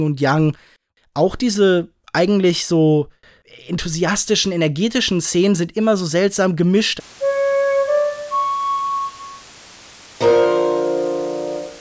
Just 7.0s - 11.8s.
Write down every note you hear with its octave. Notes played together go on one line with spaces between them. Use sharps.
C#5
D5
C#6
D3 F3 A#4 C5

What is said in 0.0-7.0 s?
und Yang. Auch diese eigentlich so enthusiastischen, energetischen Szenen sind immer so seltsam gemischt.